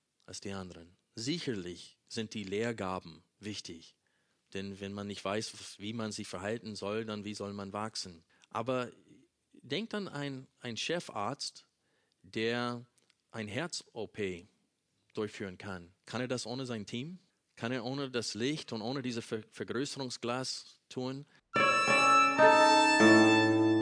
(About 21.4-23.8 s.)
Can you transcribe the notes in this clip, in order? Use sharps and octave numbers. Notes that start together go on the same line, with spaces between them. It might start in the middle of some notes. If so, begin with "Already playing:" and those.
C#5 D5 E6
C#4 D5
D#4 A4 A5
A2